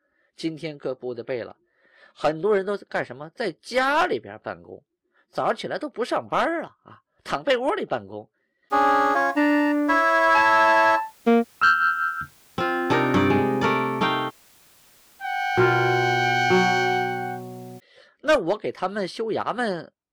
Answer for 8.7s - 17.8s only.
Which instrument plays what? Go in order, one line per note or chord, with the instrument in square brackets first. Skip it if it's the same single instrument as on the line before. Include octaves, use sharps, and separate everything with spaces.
[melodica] C#4 D4 G#4
C#4 F4 C#5
[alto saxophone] D4 [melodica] A5 A#5
[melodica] E4 C#5 E5
[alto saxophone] A5
A#3
[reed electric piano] E6 F6 G6
[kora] C4 F4
C3 D4 D#4 A#4
G2 D#4 D5
G#3
A3 A#4 D5
A3 D#4 F5 G5
[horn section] F#5 G5
[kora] B2 F4 A#4
F#3